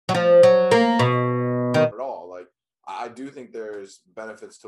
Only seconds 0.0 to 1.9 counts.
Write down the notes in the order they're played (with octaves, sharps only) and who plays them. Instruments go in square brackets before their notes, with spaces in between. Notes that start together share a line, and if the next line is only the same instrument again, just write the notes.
[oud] F#3
F3
F#3
A#3
B2
D#3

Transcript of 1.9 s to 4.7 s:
it all. Like I do think there's benefits to